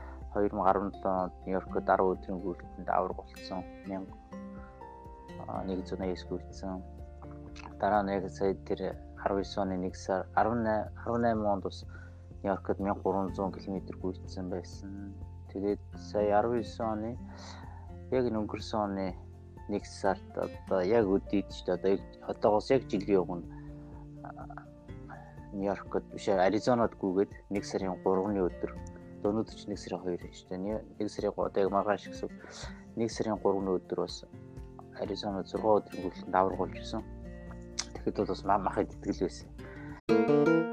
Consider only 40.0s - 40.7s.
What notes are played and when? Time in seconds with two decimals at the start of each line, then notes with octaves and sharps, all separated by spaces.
40.09 A2 A#3
40.28 D3 A#3
40.46 E3 A#4